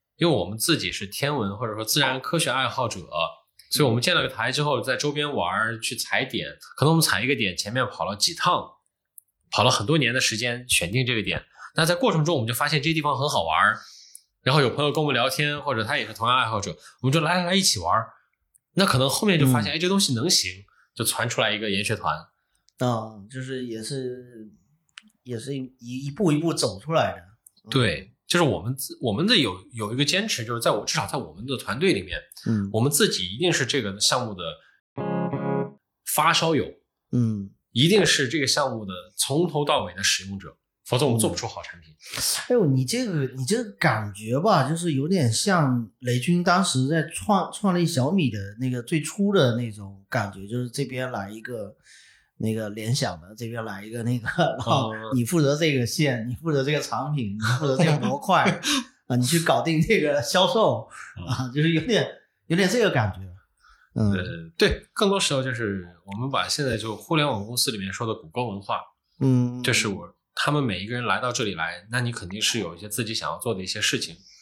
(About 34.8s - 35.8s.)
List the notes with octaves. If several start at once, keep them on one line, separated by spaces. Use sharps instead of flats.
C#3 F3 G#3
C#3 F3 G#3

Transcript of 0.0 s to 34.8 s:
因为我们自己是天文或者说自然科学爱好者，所以我们建了个台之后，在周边玩儿去踩点，可能我们踩一个点，前面跑了几趟，跑了很多年的时间选定这个点。那在过程中，我们就发现这地方很好玩儿，然后有朋友跟我们聊天，或者他也是同样爱好者，我们就来来来一起玩儿。那可能后面就发现，哎，这东西能行，就传出来一个研学团。啊，就是也是也是一一步一步走出来的。对，就是我们自我们的有有一个坚持，就是在我至少在我们的团队里面，嗯。我们自己一定是这个项目的